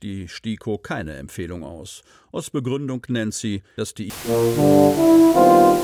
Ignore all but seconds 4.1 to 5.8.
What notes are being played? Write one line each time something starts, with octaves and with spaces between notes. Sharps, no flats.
A#2
G2 D3
E4
D#3 G3 B3 C4 F4 C5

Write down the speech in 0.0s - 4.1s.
die STIKO keine Empfehlung aus. Aus Begründung nennt sie, dass die